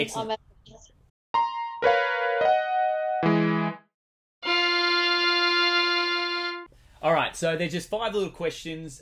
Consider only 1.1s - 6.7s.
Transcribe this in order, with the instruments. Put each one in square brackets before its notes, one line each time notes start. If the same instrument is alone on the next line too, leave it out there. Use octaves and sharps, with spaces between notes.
[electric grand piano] A#5 C6
A#4 B4 C#5 F5
D#5 F#5
E3 G#3
[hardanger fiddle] F4 F5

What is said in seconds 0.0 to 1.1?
Excellent. I'm in.